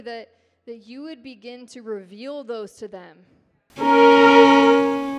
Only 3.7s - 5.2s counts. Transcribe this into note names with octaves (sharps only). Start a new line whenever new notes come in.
C#4 A#4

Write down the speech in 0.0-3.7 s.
that, that you would begin to reveal those to them.